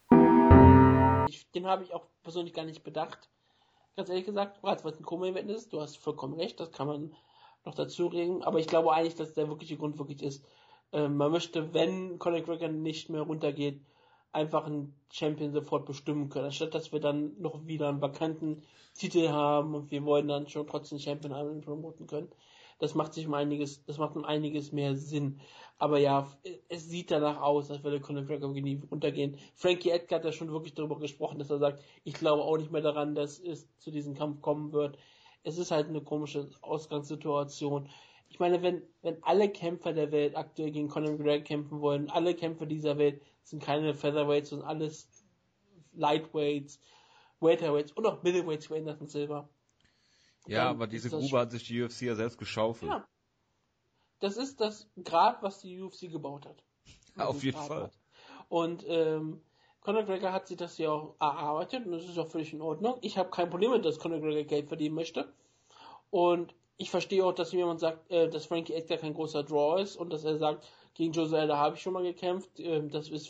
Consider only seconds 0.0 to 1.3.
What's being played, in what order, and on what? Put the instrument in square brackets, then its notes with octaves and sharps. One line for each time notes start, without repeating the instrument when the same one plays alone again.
[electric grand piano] E3 G4 [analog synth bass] B3 [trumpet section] A#5
[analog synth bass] F#2 [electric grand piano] C3 G3 A3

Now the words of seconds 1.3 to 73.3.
Ich, den habe ich auch persönlich gar nicht bedacht. Ganz ehrlich gesagt, es ein Co-Event ist, du hast vollkommen recht, das kann man noch dazu reden. Aber ich glaube eigentlich, dass der wirkliche Grund wirklich ist, ähm, man möchte, wenn Conor McGregor nicht mehr runtergeht, einfach einen Champion sofort bestimmen können, anstatt dass wir dann noch wieder einen vakanten Titel haben und wir wollen dann schon trotzdem Champion einmal promoten können. Das macht sich um einiges, das macht um einiges mehr Sinn. Aber ja, es sieht danach aus, als würde Conor McGregor nie untergehen. Frankie Edgar hat ja schon wirklich darüber gesprochen, dass er sagt, ich glaube auch nicht mehr daran, dass es zu diesem Kampf kommen wird. Es ist halt eine komische Ausgangssituation. Ich meine, wenn, wenn alle Kämpfer der Welt aktuell gegen Conor McGregor kämpfen wollen, alle Kämpfer dieser Welt sind keine Featherweights, sondern alles Lightweights, Welterweights und auch Middleweights für Anderson Silver. Ja, aber diese Grube hat sich die UFC ja selbst geschaufelt. Ja. Das ist das Grab, was die UFC gebaut hat. Ja, auf jeden Grab Fall. hat. Und ähm, Conor McGregor hat sich das ja auch erarbeitet und das ist auch völlig in Ordnung. Ich habe kein Problem mit, dass Conor McGregor Geld verdienen möchte. Und ich verstehe auch, dass jemand sagt, äh, dass Frankie Edgar kein großer Draw ist und dass er sagt, gegen Jose Aldo habe ich schon mal gekämpft, ähm, das ist